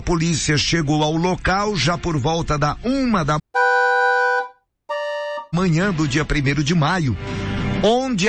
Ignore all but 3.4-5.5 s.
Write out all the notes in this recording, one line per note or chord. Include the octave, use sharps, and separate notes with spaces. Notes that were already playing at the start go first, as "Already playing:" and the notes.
B4 G5
D5 A#5